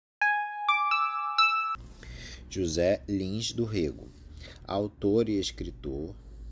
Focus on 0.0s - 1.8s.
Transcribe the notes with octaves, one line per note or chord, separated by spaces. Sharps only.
G#5
D6
E6
E6